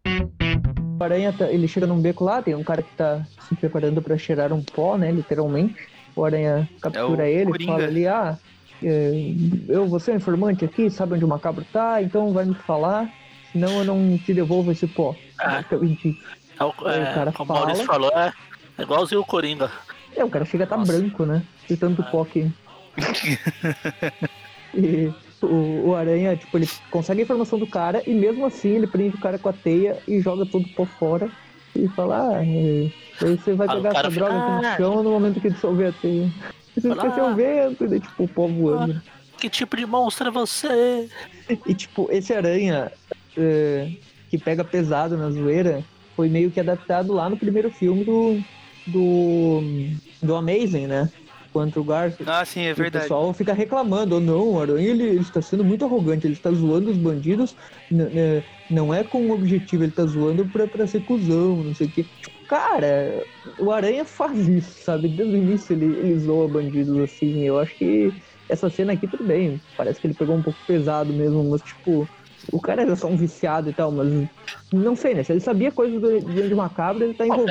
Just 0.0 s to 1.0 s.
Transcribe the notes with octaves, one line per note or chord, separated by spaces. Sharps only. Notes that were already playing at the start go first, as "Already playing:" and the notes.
F#2 F#3
E2
B2 E3
B2
C3
E3